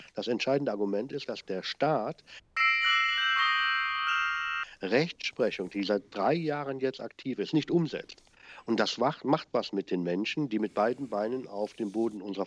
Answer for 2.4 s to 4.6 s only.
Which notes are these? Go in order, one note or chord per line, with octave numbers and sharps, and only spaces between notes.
E6 A#6 C7 D7 E7
D6 F#6 A#6 F#7
G6 E7
C#6 D#6 A#6 G7
F6 E7 F7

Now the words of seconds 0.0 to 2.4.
Das entscheidende Argument ist, dass der Staat